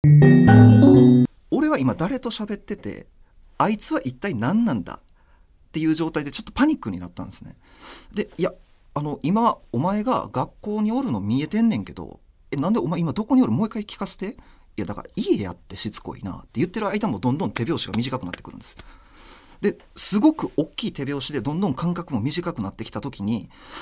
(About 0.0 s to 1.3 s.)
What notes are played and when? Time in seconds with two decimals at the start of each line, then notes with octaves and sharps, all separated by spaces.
0.04 D3
0.22 F3 B3 G4 A#6
0.47 A2 G#3 B3 G#4 G5 F#6
0.69 G#3 B3
0.82 C#4 F#4
0.94 C3 B3